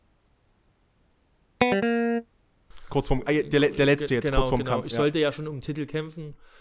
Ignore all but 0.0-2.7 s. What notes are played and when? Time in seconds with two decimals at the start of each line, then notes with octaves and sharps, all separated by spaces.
1.62 B3
1.72 G3
1.82 A#3